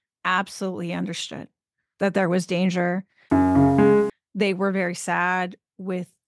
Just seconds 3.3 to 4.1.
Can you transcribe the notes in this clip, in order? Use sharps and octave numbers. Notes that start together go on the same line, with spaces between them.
F#2
C#3
G#3